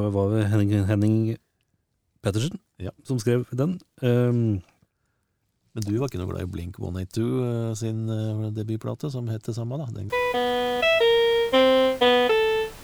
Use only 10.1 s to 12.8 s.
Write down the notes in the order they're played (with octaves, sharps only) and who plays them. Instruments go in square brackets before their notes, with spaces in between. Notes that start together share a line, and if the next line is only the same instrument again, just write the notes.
[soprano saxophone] B4
B3
E5
A#4
C4
B3
A4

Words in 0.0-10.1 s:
var Henning, Henning Pettersen Ja. som skrev den. Um, Men du var ikke noe glad i Blink 182 eh, sin eh, debutplate, som het det samme. da Den